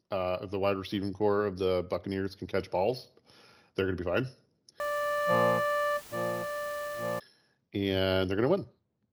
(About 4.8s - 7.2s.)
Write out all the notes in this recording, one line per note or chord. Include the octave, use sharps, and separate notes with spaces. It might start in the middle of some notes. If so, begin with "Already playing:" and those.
Already playing: D5
A#2 F3
A#2 F3 D5
A#2 F3